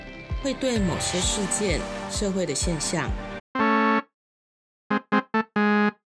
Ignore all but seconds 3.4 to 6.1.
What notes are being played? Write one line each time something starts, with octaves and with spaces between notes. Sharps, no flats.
C4
A3 C#4
G#3 C4
G#3 C4
A3
G#3